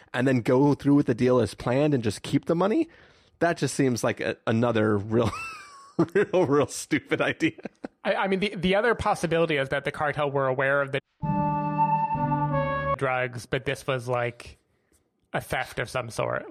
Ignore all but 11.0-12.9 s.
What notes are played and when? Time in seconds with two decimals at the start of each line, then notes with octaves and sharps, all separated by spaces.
11.23 D#3 G3 G#3 D4 A5
12.14 D3 B3 D4
12.51 D2 C4 C#5